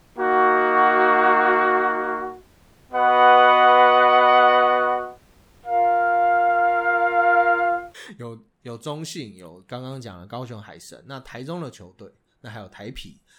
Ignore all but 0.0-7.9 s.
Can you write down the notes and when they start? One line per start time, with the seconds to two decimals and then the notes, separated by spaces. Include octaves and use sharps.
0.16 A#3 D#4 F#4
2.91 B3 F#4 B4 D#5 F#5
5.65 F4 A#4 F5